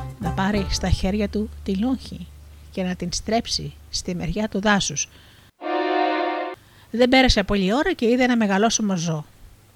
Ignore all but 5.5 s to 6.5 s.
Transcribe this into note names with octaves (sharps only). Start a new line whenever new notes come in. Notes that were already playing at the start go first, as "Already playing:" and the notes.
D#4 F4 F#4 C5 D5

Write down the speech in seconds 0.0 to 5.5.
να πάρει στα χέρια του τη λόγχη και να την στρέψει στη μεριά του δάσους